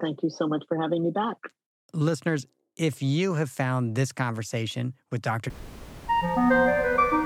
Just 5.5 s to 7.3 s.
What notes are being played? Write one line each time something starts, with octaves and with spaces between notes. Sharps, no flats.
A#5
F3
B3
C5
D5
B4
D6
D#4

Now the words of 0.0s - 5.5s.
Thank you so much for having me back. Listeners, if you have found this conversation with Dr.